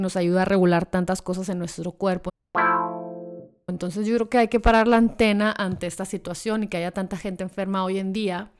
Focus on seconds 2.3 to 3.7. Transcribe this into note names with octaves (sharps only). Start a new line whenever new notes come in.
F3 A3 E4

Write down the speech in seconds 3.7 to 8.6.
Entonces yo creo que hay que parar la antena ante esta situación y que haya tanta gente enferma hoy en día